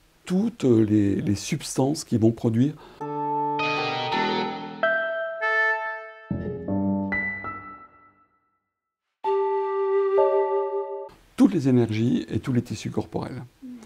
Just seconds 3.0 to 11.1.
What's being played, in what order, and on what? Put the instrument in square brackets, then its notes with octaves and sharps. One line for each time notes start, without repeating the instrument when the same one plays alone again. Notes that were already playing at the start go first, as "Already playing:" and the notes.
[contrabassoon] D3 [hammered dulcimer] A4
[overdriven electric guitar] B2 D#5
[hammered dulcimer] G4 A#4
[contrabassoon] E1 [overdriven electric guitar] F#3 [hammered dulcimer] A4
[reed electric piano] E5 G6
[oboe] A4
[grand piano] F1
G#4
G2
B6
E6
[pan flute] G4 [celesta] A5
[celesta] C#5 D#5 A5